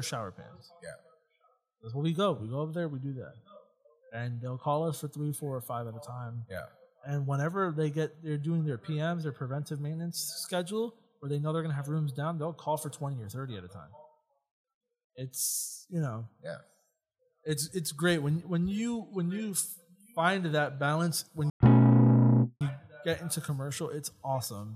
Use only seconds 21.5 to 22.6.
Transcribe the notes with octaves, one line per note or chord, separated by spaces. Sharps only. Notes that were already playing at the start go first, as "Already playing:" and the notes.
B2 A3 A#3 C#4